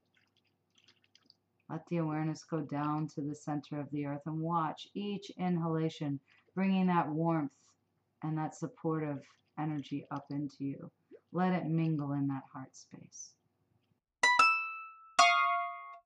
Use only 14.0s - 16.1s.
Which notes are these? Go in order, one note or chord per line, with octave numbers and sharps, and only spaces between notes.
B5
E6
F5 C#6 D#6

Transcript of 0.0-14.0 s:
Let the awareness go down to the center of the earth and watch each inhalation bringing that warmth and that supportive energy up into you. Let it mingle in that heart space.